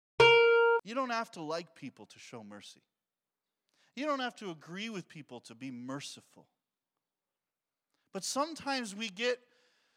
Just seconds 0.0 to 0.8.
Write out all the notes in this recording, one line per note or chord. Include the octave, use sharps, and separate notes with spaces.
A#4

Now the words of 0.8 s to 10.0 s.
You don't have to like people to show mercy. You don't have to agree with people to be merciful. But sometimes we get